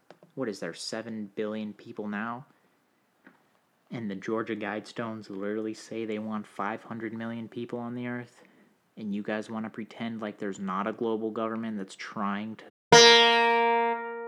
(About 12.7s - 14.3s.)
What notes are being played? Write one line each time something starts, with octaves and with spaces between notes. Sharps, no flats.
A#3